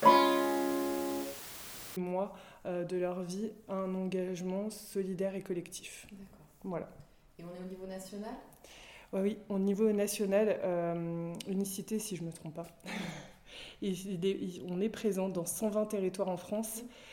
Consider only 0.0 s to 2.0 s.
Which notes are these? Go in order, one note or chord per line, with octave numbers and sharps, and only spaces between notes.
G#3 C#4 F4 C#5 B5